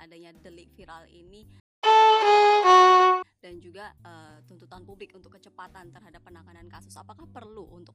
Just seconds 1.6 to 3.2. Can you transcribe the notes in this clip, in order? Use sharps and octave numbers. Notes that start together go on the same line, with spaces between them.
A4
G#4
F#4